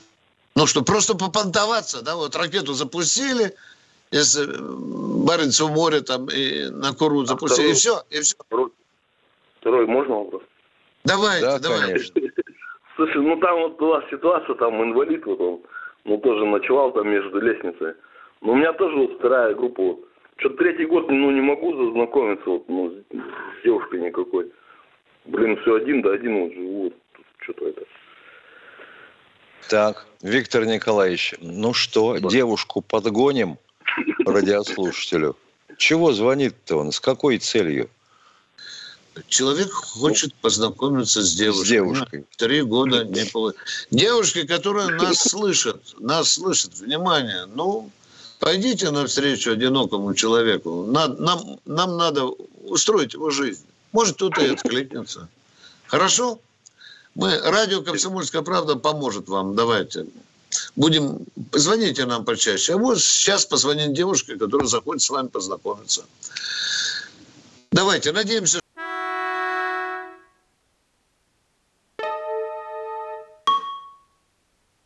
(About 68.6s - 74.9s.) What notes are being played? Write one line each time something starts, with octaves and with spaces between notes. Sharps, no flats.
E4 F#4
A4 D#5
C#6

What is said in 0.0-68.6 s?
Ну что, просто попонтоваться, да, вот ракету запустили, из э, Баренцева моря там и на Куру а запустили, и все, и все. Второй, можно вопрос? Давайте, да, давайте. Слушай, ну там вот была ситуация, там инвалид вот он, ну тоже ночевал там между лестницей. Но у меня тоже вот вторая группа вот, что-то третий год, ну, не могу зазнакомиться вот, ну, с девушкой никакой. Блин, все один да один вот живу. Вот, что-то это. Так, Виктор Николаевич, ну что, да. девушку подгоним радиослушателю? Чего звонит-то он? С какой целью? Человек хочет познакомиться с девушкой. С девушкой. Три года не получилось. Девушки, которые нас слышат, нас слышат, внимание, ну, Пойдите навстречу одинокому человеку. Нам, нам, нам надо устроить его жизнь. Может, кто-то и откликнется. Хорошо? Мы, радио «Комсомольская правда» поможет вам. Давайте. Будем... Звоните нам почаще. А может, сейчас позвонит девушка, которая захочет с вами познакомиться. Давайте. Надеемся,